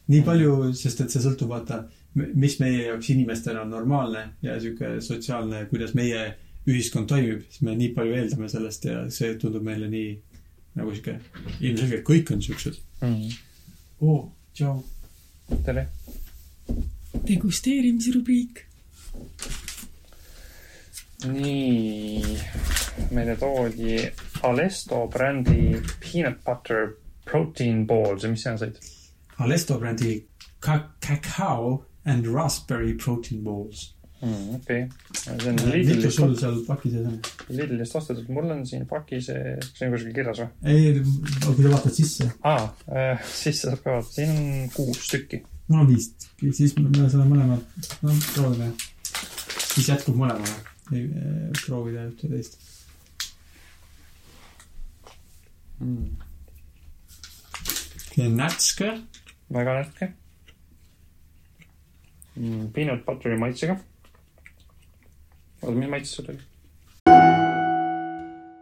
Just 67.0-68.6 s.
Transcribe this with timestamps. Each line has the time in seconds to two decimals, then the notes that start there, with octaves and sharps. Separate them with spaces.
67.07 E3 F#5